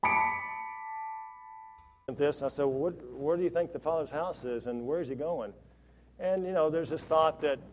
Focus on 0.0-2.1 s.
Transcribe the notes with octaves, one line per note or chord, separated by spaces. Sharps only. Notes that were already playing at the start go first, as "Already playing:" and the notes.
A5 B5 D6 B6 C#7 D7